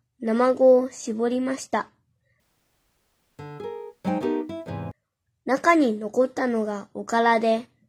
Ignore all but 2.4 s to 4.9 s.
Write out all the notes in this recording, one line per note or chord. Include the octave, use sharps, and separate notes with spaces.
D3
G#4 A#4
F#3 G#3 D#4 C5 G5
A3 B3 D#4 G4 A#4
E4
E2 G#2 C3 E3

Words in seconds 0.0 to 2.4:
生うを絞りました。